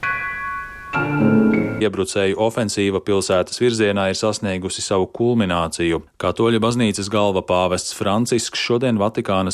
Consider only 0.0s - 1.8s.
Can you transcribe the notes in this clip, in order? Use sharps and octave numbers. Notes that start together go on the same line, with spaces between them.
C#6 F#6 G#6 B6 D7 D#7
A#2 D3 A5 F6 D7 E7
A2 A3 C4 C#4 D#4 G#4
F2 C#7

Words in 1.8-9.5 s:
iebrucēju ofensīva pilsētas virzienā ir sasniegusi savu kulmināciju. Katoļa baznīcas galva pāvests Francisks šodien Vatikāna